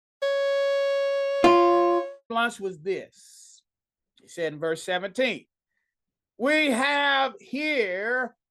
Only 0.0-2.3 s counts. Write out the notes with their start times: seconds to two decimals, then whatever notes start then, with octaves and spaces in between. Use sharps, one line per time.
0.22 C#5
1.44 F4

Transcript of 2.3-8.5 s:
lunch was this. He said in verse 17, we have here